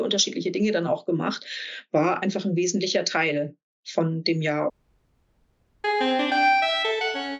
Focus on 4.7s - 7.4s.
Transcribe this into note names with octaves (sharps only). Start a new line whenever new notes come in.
G#4
C4
D4
G5
E5
A4
F#5
C#4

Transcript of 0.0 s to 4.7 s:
unterschiedliche Dinge dann auch gemacht, war einfach ein wesentlicher Teil von dem Jahr.